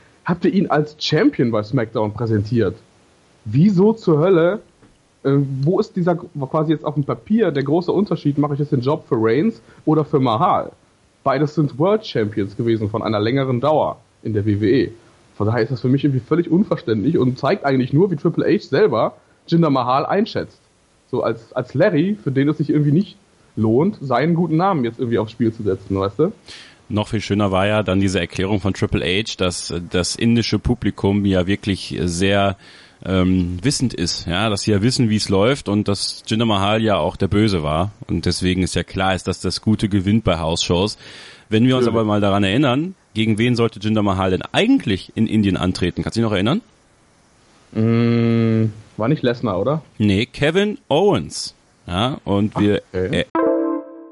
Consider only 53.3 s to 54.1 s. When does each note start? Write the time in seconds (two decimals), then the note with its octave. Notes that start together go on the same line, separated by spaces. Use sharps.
53.35 E4
53.39 C5
53.43 A#4
53.46 D4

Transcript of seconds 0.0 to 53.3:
habt ihr ihn als Champion bei SmackDown präsentiert. Wieso zur Hölle, äh, wo ist dieser quasi jetzt auf dem Papier der große Unterschied, mache ich jetzt den Job für Reigns oder für Mahal? Beides sind World Champions gewesen von einer längeren Dauer in der WWE. Von daher ist das für mich irgendwie völlig unverständlich und zeigt eigentlich nur, wie Triple H selber Jinder Mahal einschätzt. So als, als Larry, für den es sich irgendwie nicht lohnt, seinen guten Namen jetzt irgendwie aufs Spiel zu setzen, weißt du? Noch viel schöner war ja dann diese Erklärung von Triple H, dass das indische Publikum ja wirklich sehr ähm, wissend ist, ja, dass sie ja wissen, wie es läuft und dass Jinder Mahal ja auch der Böse war und deswegen ist ja klar ist, dass das Gute gewinnt bei House-Shows. Wenn wir uns aber mal daran erinnern, gegen wen sollte Jinder Mahal denn eigentlich in Indien antreten? Kannst du dich noch erinnern? Mm, war nicht Lesnar, oder? Nee, Kevin Owens. Ja, und wir okay.